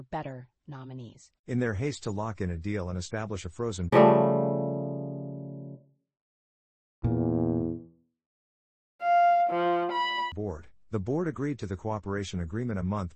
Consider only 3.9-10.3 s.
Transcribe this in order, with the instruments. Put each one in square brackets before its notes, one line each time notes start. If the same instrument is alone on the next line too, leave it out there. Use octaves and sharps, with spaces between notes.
[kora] C#3 F3 G3 A3
[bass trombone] E2 [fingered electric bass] A#2
[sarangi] F5
F3
B5